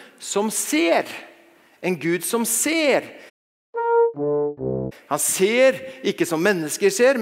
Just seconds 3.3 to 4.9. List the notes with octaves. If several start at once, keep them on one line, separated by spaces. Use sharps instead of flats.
A#4
D3
C2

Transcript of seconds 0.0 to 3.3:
som ser. En Gud som ser.